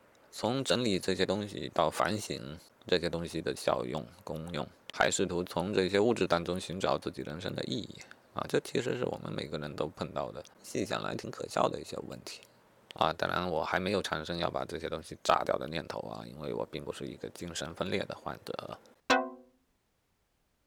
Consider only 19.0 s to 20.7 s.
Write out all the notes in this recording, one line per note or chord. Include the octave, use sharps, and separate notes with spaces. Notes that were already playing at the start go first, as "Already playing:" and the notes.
B3 C4 F#4 B4 C5 E5